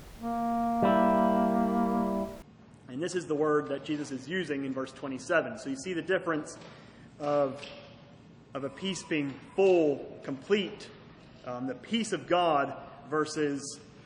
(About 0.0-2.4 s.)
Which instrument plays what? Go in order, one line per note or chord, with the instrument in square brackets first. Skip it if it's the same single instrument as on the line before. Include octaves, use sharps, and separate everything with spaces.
[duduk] A#3
[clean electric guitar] G3 E4